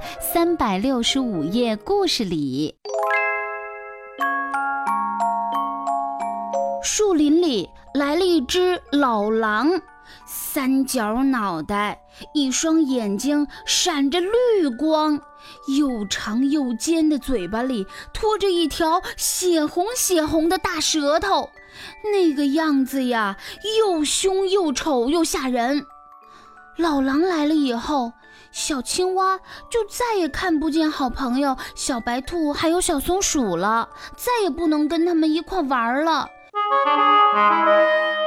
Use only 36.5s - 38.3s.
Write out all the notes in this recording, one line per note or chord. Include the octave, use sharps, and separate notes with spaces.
G#4
C#5
D4
G#4
G#3
E4
D#5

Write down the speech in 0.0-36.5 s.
《三百六十五页故事》里。树林里来了一只老狼，三角脑袋，一双眼睛闪着绿光。又长又尖的嘴巴里拖着一条血红血红的大舌头，那个样子呀，又凶又丑又吓人。老狼来了以后，小青蛙就再也看不见好朋友小白兔还有小松鼠了，再也不能跟他们一块玩了，